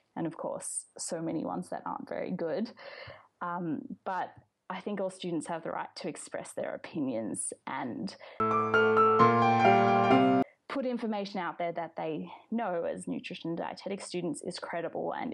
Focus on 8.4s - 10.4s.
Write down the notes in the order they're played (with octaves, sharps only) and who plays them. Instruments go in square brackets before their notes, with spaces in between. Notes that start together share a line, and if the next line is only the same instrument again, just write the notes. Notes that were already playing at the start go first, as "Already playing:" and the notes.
Already playing: [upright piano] A2 E6
D6
A3 F6
E6
A#2 C6
G5
G5
G3 F5
G5
G5
C3 F5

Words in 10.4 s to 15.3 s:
put information out there that they know as nutrition and dietetic students is credible and